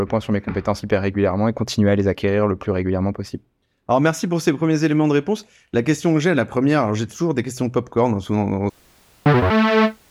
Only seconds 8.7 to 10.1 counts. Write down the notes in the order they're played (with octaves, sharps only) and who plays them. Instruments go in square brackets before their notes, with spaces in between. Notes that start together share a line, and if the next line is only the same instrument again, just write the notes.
[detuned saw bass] D3
B2
F#2
A3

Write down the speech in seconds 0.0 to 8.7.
le point sur mes compétences hyper régulièrement et continuer à les acquérir le plus régulièrement possible. Alors merci pour ces premiers éléments de réponse. La question que j'ai, la première, alors j'ai toujours des questions popcorn dans, dans, dans